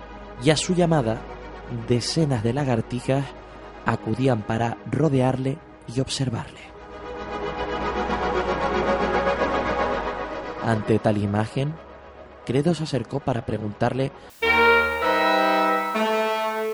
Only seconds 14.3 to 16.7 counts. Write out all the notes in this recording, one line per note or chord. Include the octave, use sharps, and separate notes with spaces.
D#2 A#4
G3 D#4 G4 B4 C5 E5
A3